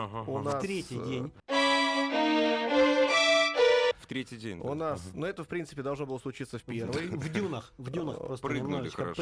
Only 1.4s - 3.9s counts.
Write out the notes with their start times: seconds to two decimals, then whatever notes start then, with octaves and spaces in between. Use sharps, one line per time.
1.50 C#4 E5 B5 D6
2.11 A#3 D#4
2.68 D4 C5
3.09 E5 D6
3.54 A#4 B4 D5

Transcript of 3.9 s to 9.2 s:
В третий день. У да. нас, Ага. ну это в принципе должно было случиться в первый. В дюнах. В дюнах просто Прыгнули хорошо.